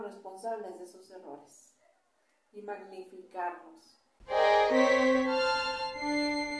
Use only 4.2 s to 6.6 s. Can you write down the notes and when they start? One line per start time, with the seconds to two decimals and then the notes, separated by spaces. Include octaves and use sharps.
4.31 G#4 A#4 C5 D5 D#5 G5
4.73 C4 C5 C#5 B6
5.27 C5 A5 F6
5.95 D4 C7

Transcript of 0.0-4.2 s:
responsables de esos errores y magnificarlos